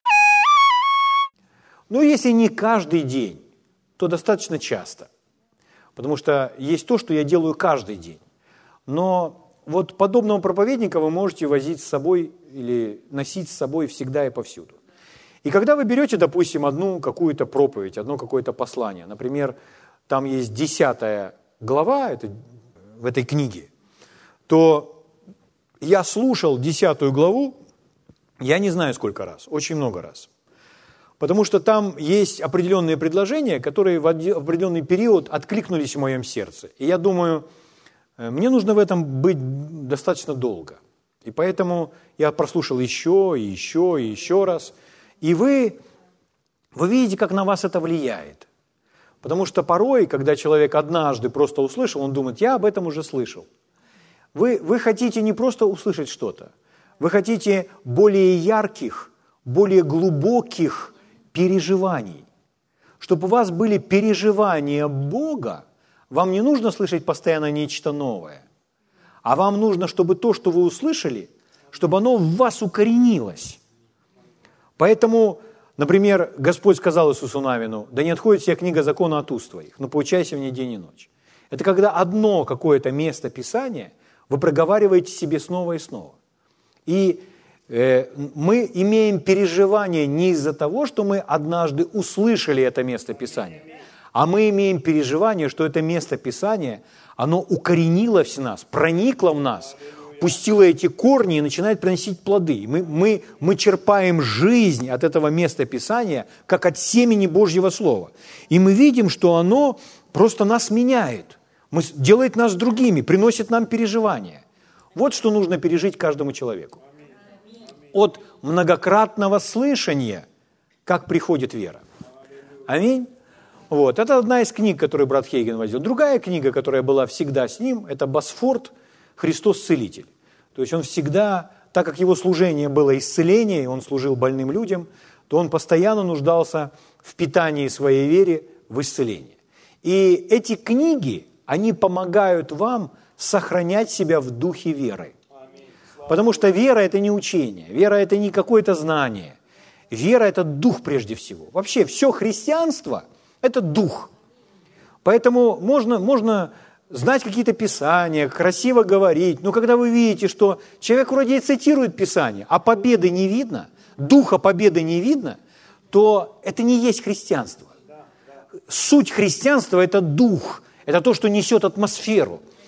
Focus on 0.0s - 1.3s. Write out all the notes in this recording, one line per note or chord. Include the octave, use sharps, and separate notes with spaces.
B5
G#5
D6
C#6
B5
C#6